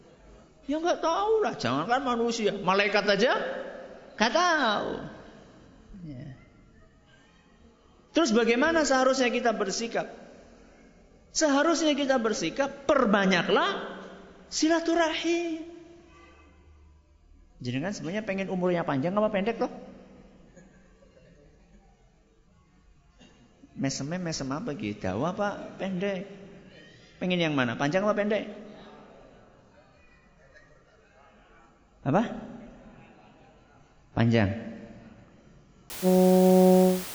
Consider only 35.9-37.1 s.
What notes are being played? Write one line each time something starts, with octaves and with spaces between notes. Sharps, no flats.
F#3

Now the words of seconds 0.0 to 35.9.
Ya nggak tahu lah. Jangankan manusia, malaikat aja nggak tahu. Ya. Terus bagaimana seharusnya kita bersikap? Seharusnya kita bersikap perbanyaklah silaturahim. Jenengan sebenarnya pengen umurnya panjang apa pendek loh? Mesemnya mesem apa gitu? Dawa apa pendek? Pengen yang mana? Panjang apa pendek? Apa? Panjang.